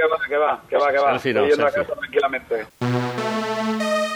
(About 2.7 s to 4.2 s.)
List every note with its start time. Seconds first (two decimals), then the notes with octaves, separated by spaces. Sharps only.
2.81 B2
3.18 A3
3.80 D#5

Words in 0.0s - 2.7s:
va, que va, que va, que va. Selfie no, estoy yendo selfie. a casa tranquilamente.